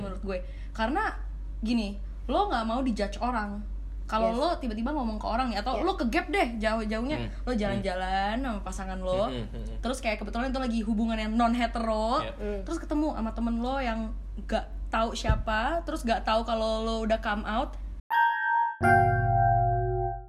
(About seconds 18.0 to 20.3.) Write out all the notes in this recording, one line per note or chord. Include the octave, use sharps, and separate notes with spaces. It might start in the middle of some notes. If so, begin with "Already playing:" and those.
A5 A#5 G6 G#6
G1 A#2 F#4 F5 G5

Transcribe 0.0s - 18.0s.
menurut gue karena gini lo nggak mau dijudge orang kalau Yes. lo tiba-tiba ngomong ke orang nih atau Yeah. lo ke gap deh jauh-jauhnya lo jalan-jalan sama pasangan lo Hmm, hmm, hmm. terus kayak kebetulan itu lagi hubungan yang non hetero Yeah. Hmm. terus ketemu sama temen lo yang gak tahu siapa terus gak tahu kalau lo udah come out